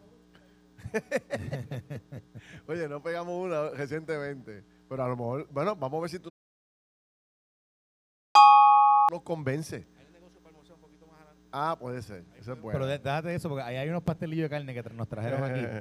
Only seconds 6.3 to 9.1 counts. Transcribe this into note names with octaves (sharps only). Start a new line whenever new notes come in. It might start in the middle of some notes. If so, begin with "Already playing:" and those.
G#5 C#6 D#6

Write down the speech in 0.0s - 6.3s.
Oye, no pegamos una recientemente, pero a lo mejor, bueno, vamos a ver si tú